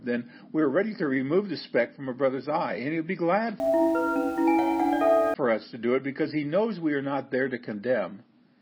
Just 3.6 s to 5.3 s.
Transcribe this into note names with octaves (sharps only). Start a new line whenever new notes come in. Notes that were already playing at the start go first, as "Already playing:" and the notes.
Already playing: C#4 E5
E4
B4
C#4
E4
G#5
C#5 F#5
D4 F#5
D5
A4 E5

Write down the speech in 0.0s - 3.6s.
then we're ready to remove the speck from a brother's eye. And he'll be glad